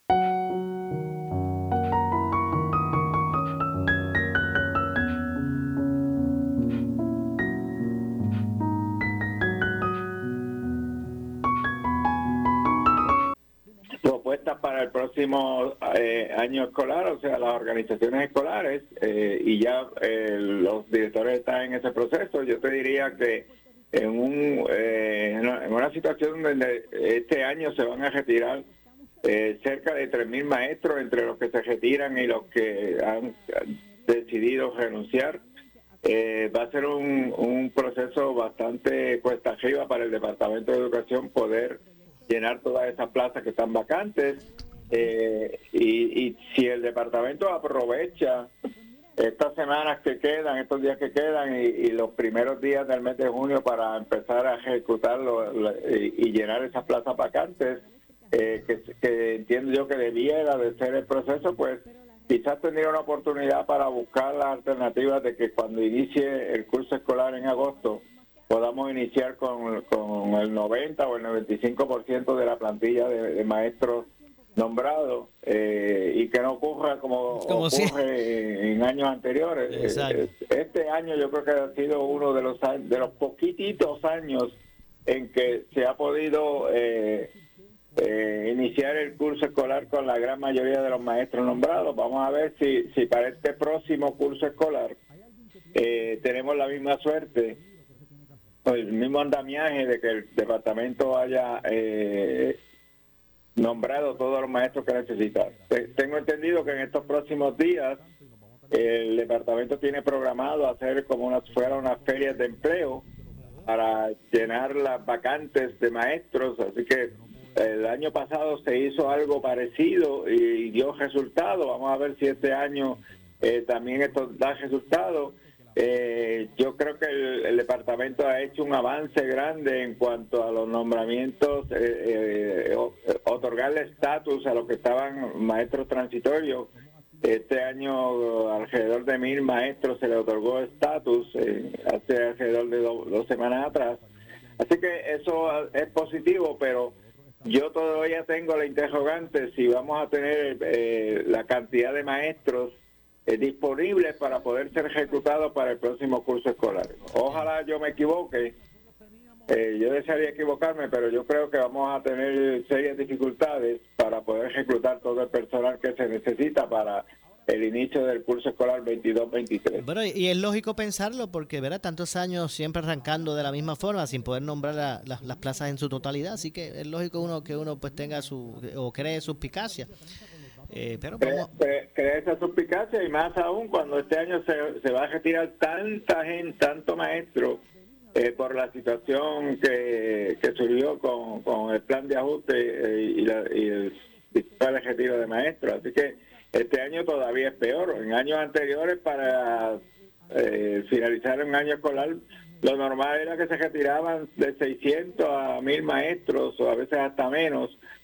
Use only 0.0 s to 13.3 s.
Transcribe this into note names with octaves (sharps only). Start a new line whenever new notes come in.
F#3 F#5
F#3
D#3
F#2
A#3 F#5
A#5
E4 B5
C#6
D#3 C#6
D#6
D#3 C#6
C#6
C#4 D#6
E6
F#2
G#6
A#3 A#6
F#6
C#4 F#6
E6
E2 G#6
C#3
C#3
E2
A#2
E4
F#3 A#6
A#2
G#2
D#4
G#2 B6
A#6
F#3 G#6
F#6
F#3 D#6
B2
E2
B2
B2 C#6
G#6
E2 B5
G#5
B2
B5
D#4 C#6
E6
D#6
C#4 C#6